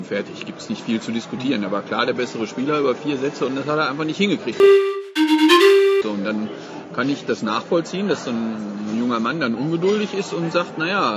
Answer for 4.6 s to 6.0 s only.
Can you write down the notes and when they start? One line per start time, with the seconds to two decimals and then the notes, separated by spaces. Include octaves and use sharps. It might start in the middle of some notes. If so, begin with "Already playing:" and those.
Already playing: G4
5.16 D#4
5.27 D#4
5.38 D#4
5.49 F4
5.60 G4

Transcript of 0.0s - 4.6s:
Fertig. Gibt es nicht viel zu diskutieren. Er war klar der bessere Spieler über vier Sätze und das hat er einfach nicht hingekriegt.